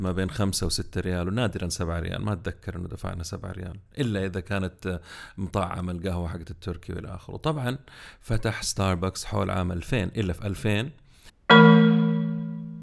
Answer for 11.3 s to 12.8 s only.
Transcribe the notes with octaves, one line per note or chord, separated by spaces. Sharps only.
E3 A3 A#4 B5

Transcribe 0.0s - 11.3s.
ما بين خمسة وستة ريال ونادرا سبعة ريال ما أتذكر أنه دفعنا سبعة ريال إلا إذا كانت مطعمة القهوة حقت التركي والى آخره طبعا فتح ستاربكس حول عام 2000 إلا في 2000